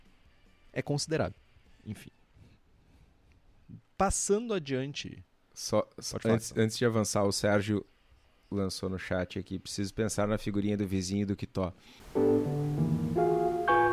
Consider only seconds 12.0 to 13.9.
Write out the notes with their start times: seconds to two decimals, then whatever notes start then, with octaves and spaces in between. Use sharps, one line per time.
12.15 A2 B3 D4 G4 A4
12.46 D3
12.77 E2 G#2 D#3 E3 A#3
13.16 F4 F#4 G#4 F5
13.68 A2 F4 B4 G#5 C#6 G6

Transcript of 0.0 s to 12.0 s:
é considerável. Enfim. Passando adiante, Só, falar, antes, antes de avançar, o Sérgio lançou no chat aqui. Preciso pensar na figurinha do vizinho do Kitó.